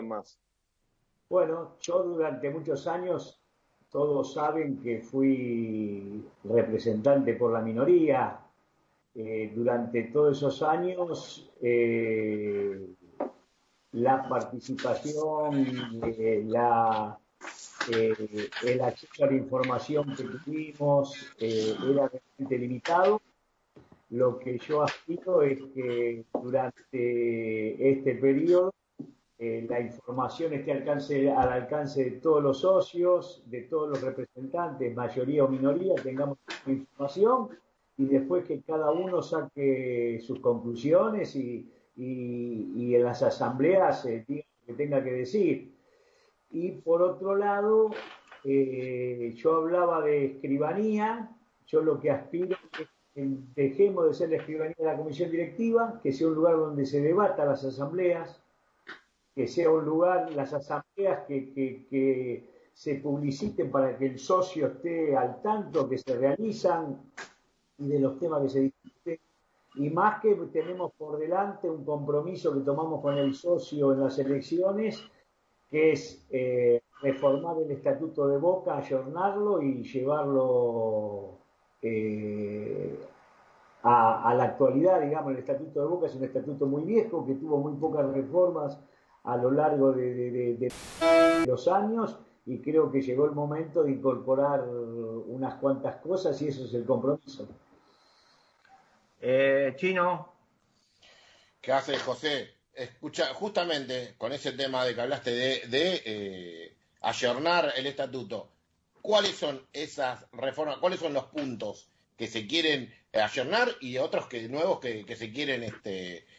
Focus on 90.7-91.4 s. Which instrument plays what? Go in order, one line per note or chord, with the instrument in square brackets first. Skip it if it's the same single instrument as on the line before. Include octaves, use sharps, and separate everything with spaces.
[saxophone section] E3 E4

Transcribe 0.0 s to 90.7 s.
en más? Bueno, yo durante muchos años, todos saben que fui representante por la minoría. Eh, durante todos esos años, eh, la participación, eh, la, eh, el acceso a la información que tuvimos era realmente limitado. Lo que yo aspiro es que durante este periodo eh, la información esté alcance, al alcance de todos los socios, de todos los representantes, mayoría o minoría, tengamos información y después que cada uno saque sus conclusiones y, y- en las asambleas eh, diga lo que tenga que decir. Y por otro lado, eh, yo hablaba de escribanía, yo lo que aspiro es que dejemos de ser la escribanía de la comisión directiva, que sea un lugar donde se debata las asambleas, que sea un lugar, las asambleas que, que- se publiciten para que el socio esté al tanto, que se realizan y de los temas que se discuten. Y más que tenemos por delante un compromiso que tomamos con el socio en las elecciones, que es eh, reformar el estatuto de Boca, ayornarlo y llevarlo eh, a, a la actualidad, digamos, el estatuto de Boca es un estatuto muy viejo que tuvo muy pocas reformas a lo largo de, de- de- de